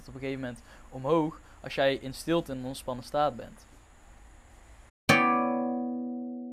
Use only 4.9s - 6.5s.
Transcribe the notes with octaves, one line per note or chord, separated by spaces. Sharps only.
B3 E4 C#5 D5 G5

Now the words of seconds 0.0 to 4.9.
het op een gegeven moment omhoog als jij in stilte en ontspannen staat bent.